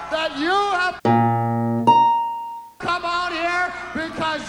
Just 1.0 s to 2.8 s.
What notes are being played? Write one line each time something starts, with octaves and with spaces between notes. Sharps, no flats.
A#2
A#5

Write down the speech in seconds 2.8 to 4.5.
come out here because